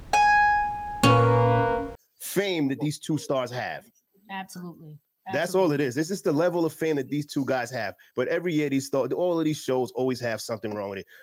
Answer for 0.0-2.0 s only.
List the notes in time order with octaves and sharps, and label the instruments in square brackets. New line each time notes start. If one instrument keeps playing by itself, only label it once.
[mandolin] G#5
[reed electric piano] A#2 [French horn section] A#3 B4 [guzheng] C#4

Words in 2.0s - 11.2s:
fame that these two stars have. Absolutely. That's all it is. This is the level of fame that these two guys have. But every year, these th- all of these shows always have something wrong with it.